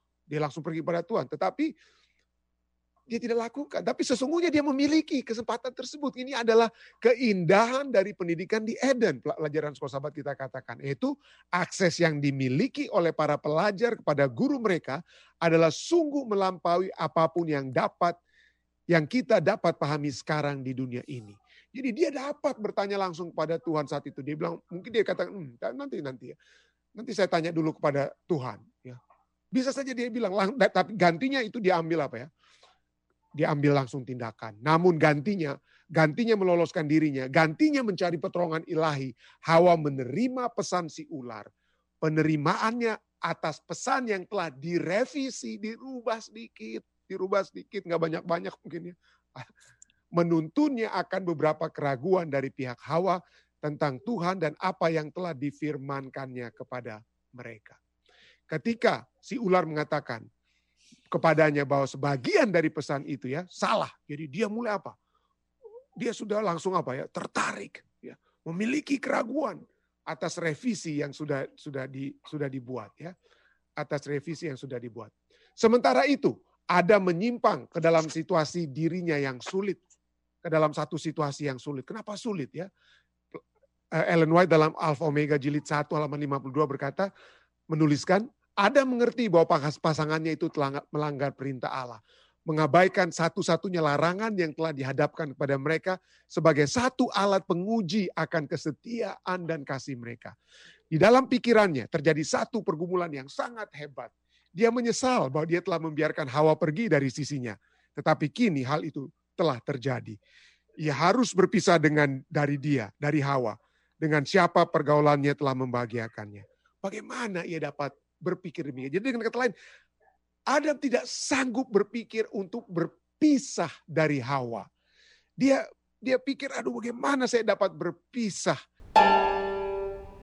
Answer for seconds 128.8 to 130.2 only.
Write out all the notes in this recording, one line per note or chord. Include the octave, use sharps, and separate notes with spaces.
G3 G#4 G#5 A5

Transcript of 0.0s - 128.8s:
Dia langsung pergi pada Tuhan. Tetapi dia tidak lakukan. Tapi sesungguhnya dia memiliki kesempatan tersebut. Ini adalah keindahan dari pendidikan di Eden. Pelajaran sekolah sahabat kita katakan. Yaitu akses yang dimiliki oleh para pelajar kepada guru mereka adalah sungguh melampaui apa pun yang dapat yang kita dapat pahami sekarang di dunia ini. Jadi dia dapat bertanya langsung kepada Tuhan saat itu. Dia bilang, mungkin dia katakan, hmm, nanti nanti ya. Nanti saya tanya dulu kepada Tuhan. Ya. Bisa saja dia bilang, tapi gantinya itu diambil apa ya? Diambil langsung tindakan. Namun gantinya, gantinya meloloskan dirinya, gantinya mencari pertolongan ilahi. Hawa menerima pesan si ular. Penerimaannya atas pesan yang telah direvisi, dirubah sedikit dirubah sedikit, nggak banyak-banyak mungkin ya. Menuntunnya akan beberapa keraguan dari pihak Hawa tentang Tuhan dan apa yang telah difirmankannya kepada mereka. Ketika si ular mengatakan kepadanya bahwa sebagian dari pesan itu ya salah. Jadi dia mulai apa? Dia sudah langsung apa ya? Tertarik ya, memiliki keraguan atas revisi yang sudah sudah di sudah dibuat ya. Atas revisi yang sudah dibuat. Sementara itu, ada menyimpang ke dalam situasi dirinya yang sulit. Ke dalam satu situasi yang sulit. Kenapa sulit ya? Eh, Ellen White dalam Alpha Omega jilid 1 halaman 52 berkata, menuliskan, ada mengerti bahwa pasangannya itu telah melanggar perintah Allah. Mengabaikan satu-satunya larangan yang telah dihadapkan kepada mereka sebagai satu alat penguji akan kesetiaan dan kasih mereka. Di dalam pikirannya terjadi satu pergumulan yang sangat hebat. Dia menyesal bahwa dia telah membiarkan Hawa pergi dari sisinya. Tetapi kini hal itu telah terjadi. Ia harus berpisah dengan dari dia, dari Hawa. Dengan siapa pergaulannya telah membahagiakannya. Bagaimana ia dapat berpikir demikian. Jadi dengan kata lain, Adam tidak sanggup berpikir untuk berpisah dari Hawa. Dia dia pikir, aduh bagaimana saya dapat berpisah